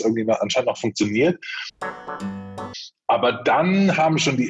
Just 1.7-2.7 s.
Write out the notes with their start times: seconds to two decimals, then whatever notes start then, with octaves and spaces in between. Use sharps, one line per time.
1.81 D3 F#3 B3
2.07 D3 F#3
2.20 G2
2.58 D3 F#3 B3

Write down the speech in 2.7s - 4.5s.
Aber dann haben schon die